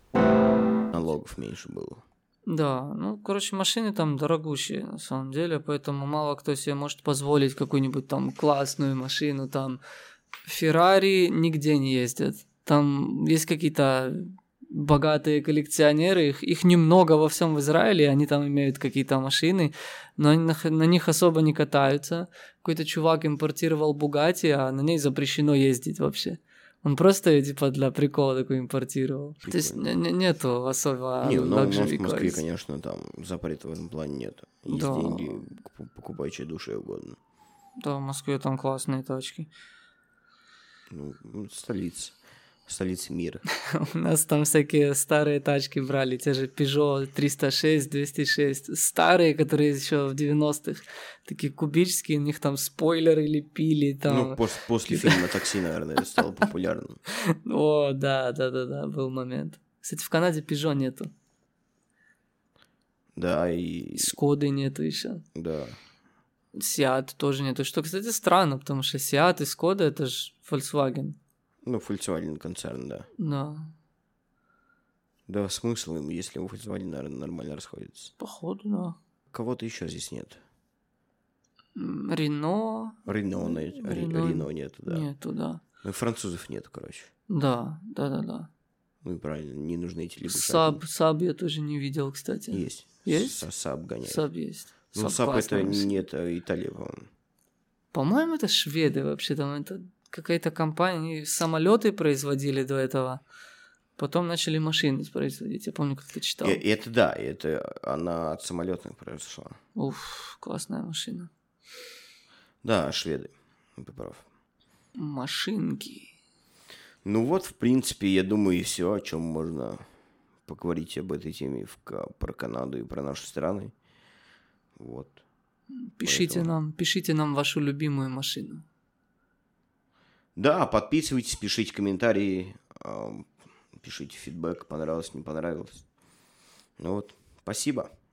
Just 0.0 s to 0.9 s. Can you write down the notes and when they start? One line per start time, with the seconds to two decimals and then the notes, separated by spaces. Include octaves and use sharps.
0.15 C2 A2 C3 E3 G3 A3 C4 F#5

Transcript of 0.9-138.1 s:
налогов меньше было. Да, ну, короче, машины там дорогущие, на самом деле, поэтому мало кто себе может позволить какую-нибудь там классную машину, там Феррари нигде не ездят. Там есть какие-то богатые коллекционеры, их, их немного во всем в Израиле, они там имеют какие-то машины, но они на, на них особо не катаются. Какой-то чувак импортировал Бугати, а на ней запрещено ездить вообще. Он просто ее типа для прикола такой импортировал. То есть Прикольно. не- нету особо Не, ну, в Москве, конечно, там запрета в этом плане нет. Есть Да. деньги, куп- покупай, что душе угодно. Да, в Москве там классные тачки. Ну, столица. Столица мира. У нас там всякие старые тачки брали, те же Peugeot 306, 206. Старые, которые еще в 90-х. Такие кубические, у них там спойлеры лепили. Там. Ну, пос- после фильма «Такси», наверное, это стало популярным. О, да, да, да, да, был момент. Кстати, в Канаде Peugeot нету. Да, и... Скоды нету еще. Да. Seat тоже нету. Что, кстати, странно, потому что Seat и Skoda это же Volkswagen. Ну, Volkswagen концерн, да. Да, Да, смысл им, если у Volkswagen, наверное, нормально расходится. походу, да. Кого-то еще здесь нет. Рено. Рено, Рено Рено нету, да. Нету, да. Ну, французов нету, короче. Да, да, да, да. Ну и правильно, не нужны эти лягушатники. Саб, Саб я тоже не видел, кстати. Есть. Есть? Саб гоняет. Саб есть. Ну, Саб Саб это не это Италия, по-моему. По-моему, это шведы вообще там. Это какая-то компания. Самолеты производили до этого. Потом начали машины производить. Я помню, как ты читал. И, это да, это она от самолетных произошла. Уф, классная машина. Да, шведы. Ты прав. Машинки. Ну вот, в принципе, я думаю, и все, о чем можно поговорить об этой теме в, про Канаду и про наши страны. Вот. Пишите Поэтому- нам, пишите нам вашу любимую машину. Да, подписывайтесь, пишите комментарии, ам, пишите фидбэк, понравилось, не понравилось. Ну вот, спасибо.